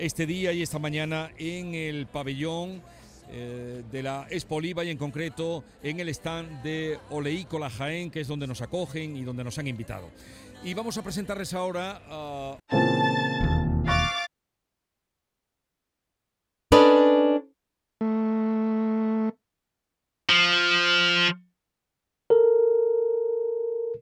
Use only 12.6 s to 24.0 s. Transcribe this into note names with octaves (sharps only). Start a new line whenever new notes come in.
A#2 C#3 E3 C4 A5 A6
E1 D#2
F5 C#6 D6 F#6 A6 A#6
C#4 D4 A4 B4 D5 D#5
A3
F3
A4 A#4